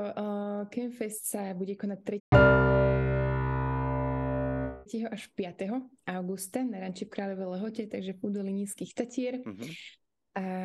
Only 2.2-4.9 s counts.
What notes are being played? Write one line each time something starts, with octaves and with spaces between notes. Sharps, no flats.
C2 D5 F6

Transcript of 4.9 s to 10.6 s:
3. až 5. augusta na ranči v Kráľovej Lehote, takže v údolí Nízkych Tatier. Uh-huh. A,